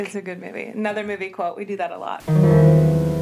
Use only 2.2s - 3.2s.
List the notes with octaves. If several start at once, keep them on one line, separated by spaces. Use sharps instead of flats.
D#3
F#3
F2
E2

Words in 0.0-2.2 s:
Good, it's a good movie. Another movie quote. We do that a lot.